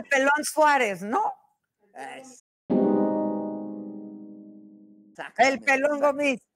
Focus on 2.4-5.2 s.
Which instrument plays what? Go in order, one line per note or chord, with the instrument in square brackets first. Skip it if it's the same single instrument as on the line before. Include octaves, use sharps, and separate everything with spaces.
[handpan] G3 G#3 B3 C4 D#4 F#4